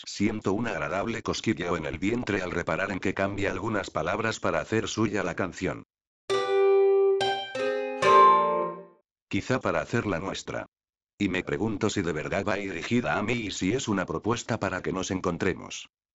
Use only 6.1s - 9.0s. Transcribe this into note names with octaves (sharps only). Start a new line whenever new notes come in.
G4 B4
G5
C4 G#4
F3 G3 A#3 A4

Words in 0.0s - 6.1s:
Siento un agradable cosquilleo en el vientre al reparar en que cambia algunas palabras para hacer suya la canción.